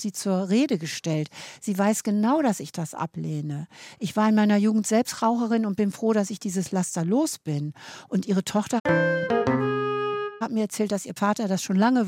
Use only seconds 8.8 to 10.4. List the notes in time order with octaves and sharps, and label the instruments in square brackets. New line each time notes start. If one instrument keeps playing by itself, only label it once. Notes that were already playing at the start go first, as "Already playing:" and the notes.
[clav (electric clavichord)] E3 D4 [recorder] C5
[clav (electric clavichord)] A#3 [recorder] G#4
[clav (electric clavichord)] C3 [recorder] B3
[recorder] G#4